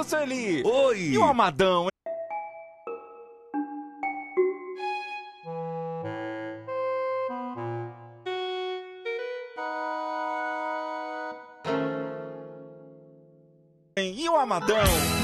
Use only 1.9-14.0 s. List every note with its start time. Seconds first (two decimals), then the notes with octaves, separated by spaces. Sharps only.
2.06 E5
2.31 G#5
2.87 A#4
3.54 D4
4.03 G5
4.37 F#4
4.77 G#5
5.46 E3
6.03 A2
6.68 C5
7.30 B3
7.56 A#2
8.26 F#4
9.06 A#4
9.19 B4
9.57 D#4 B4 F#5
11.64 D#3 F3 A3 C#4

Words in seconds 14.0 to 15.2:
hein? E o Amadão?